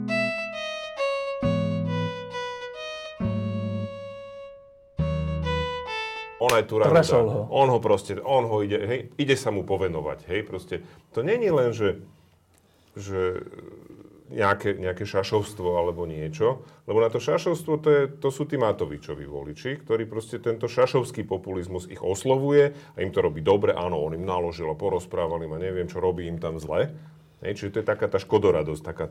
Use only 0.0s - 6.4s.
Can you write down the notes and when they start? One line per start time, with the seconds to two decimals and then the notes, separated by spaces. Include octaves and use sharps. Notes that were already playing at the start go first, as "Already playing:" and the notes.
Already playing: B2 G#3 B3
0.09 E5
0.54 D#5
0.97 C#5
1.42 G#2 E3 G#3 B3 C#5
1.86 B4
2.32 B4
2.75 D#5
3.20 G#2 F#3 A3 C#5
4.98 D#2 D#3 F#3 C#5
5.43 B4
5.87 A4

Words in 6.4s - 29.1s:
on je tu Tresol ho. On ho proste, on ho ide, hej, ide sa mu povenovať, hej, proste. To není len, že, že nejaké, nejaké šašovstvo alebo niečo, lebo na to šašovstvo to, je, to sú tí Matovičovi voliči, ktorí proste tento šašovský populizmus ich oslovuje a im to robí dobre, áno, on im naložil a porozprával im a neviem, čo robí im tam zle. Hej, čiže to je taká tá škodoradosť, taká